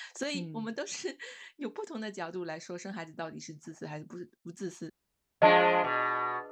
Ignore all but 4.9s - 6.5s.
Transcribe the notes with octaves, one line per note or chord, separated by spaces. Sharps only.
F3 G#3 D4 D#5 A5
B2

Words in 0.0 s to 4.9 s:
所以我们都是有不同的角度来说，生孩子到底是自私还是不是不自私？